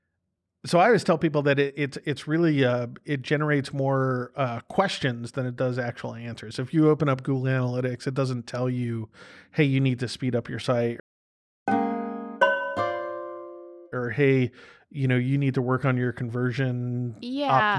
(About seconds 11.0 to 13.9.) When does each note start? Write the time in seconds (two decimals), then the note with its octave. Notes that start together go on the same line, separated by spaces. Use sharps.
11.68 G#3 A#3 C#4
12.41 C#5 D#5 B5
12.77 F4 C5 D5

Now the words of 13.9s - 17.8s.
or "Hey, you know, you need to work on your conversion Yeah,